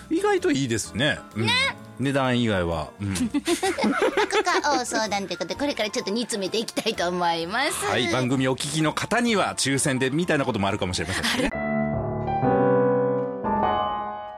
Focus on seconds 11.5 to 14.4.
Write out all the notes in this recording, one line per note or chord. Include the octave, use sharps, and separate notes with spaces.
D2 E5 B6
D1
G5
C3 G3 B3 C#4
F#1 G#3 A5 D6
D#5 F#5 G#5 C6 D6